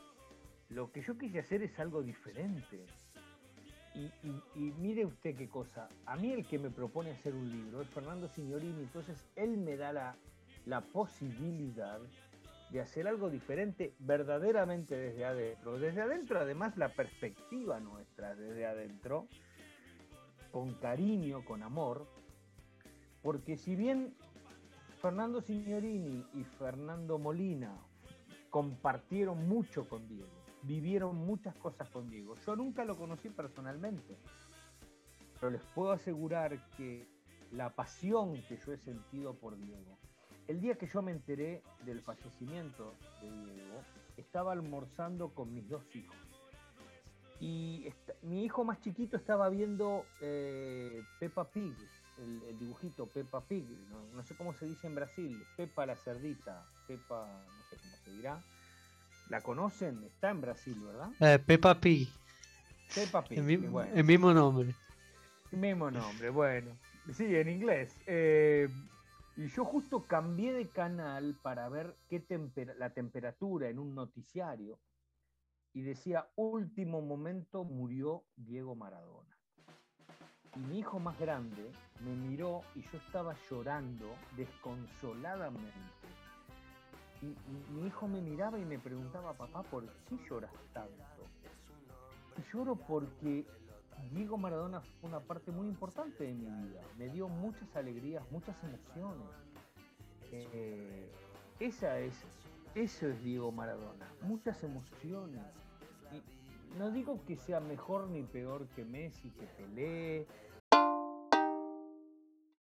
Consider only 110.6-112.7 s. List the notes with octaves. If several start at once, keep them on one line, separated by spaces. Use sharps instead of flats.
D4 F4
D#4 G4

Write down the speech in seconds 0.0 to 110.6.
Lo que yo quise hacer es algo diferente. Y, mire usted qué cosa. A mí el que me propone hacer un libro es Fernando Signorini, entonces él me da la, posibilidad de hacer algo diferente verdaderamente desde adentro. Desde adentro, además, la perspectiva nuestra desde adentro, con cariño, con amor, porque si bien Fernando Signorini y Fernando Molina compartieron mucho con Diego, vivieron muchas cosas con Diego. Yo nunca lo conocí personalmente, pero les puedo asegurar que la pasión que yo he sentido por Diego, el día que yo me enteré del fallecimiento de Diego, estaba almorzando con mis dos hijos. Y mi hijo más chiquito estaba viendo eh, Peppa Pig, el, dibujito Peppa Pig, no, sé cómo se dice en Brasil, Peppa la cerdita, Peppa, no sé cómo se dirá. ¿La conocen? Está en Brasil, ¿verdad? Eh, Peppa Pig. Peppa Pig. El, mismo nombre. El mismo nombre, bueno. Sí, en inglés. Eh, y yo justo cambié de canal para ver qué la temperatura en un noticiario y decía, último momento murió Diego Maradona. Y mi hijo más grande me miró y yo estaba llorando desconsoladamente y, mi hijo me miraba y me preguntaba, papá, ¿por qué lloras tanto? Y lloro porque Diego Maradona fue una parte muy importante de mi vida. Me dio muchas alegrías, muchas emociones. Eh, esa es, eso es Diego Maradona, muchas emociones. Y no digo que sea mejor ni peor que Messi, que Pelé,